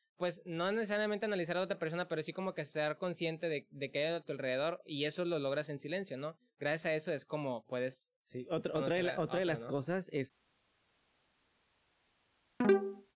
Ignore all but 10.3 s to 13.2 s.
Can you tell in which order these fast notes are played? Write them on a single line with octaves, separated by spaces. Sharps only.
B3 G#3 G4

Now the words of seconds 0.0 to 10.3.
pues no necesariamente analizar a otra persona, pero sí como que estar consciente de, de que hay a tu alrededor y eso lo logras en silencio, ¿no? Gracias a eso es como puedes Sí, otra, otra, de, otra de las cosas es